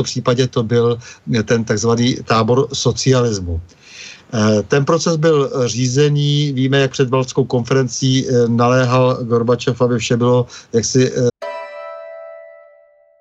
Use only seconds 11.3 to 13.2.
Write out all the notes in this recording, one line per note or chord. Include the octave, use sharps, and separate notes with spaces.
D5 E5 G5 B5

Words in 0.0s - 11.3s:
případě to byl ten takzvaný tábor socialismu. Eh, ten proces byl řízený, víme, jak před Baltskou konferencí naléhal Gorbačov, aby vše bylo jaksi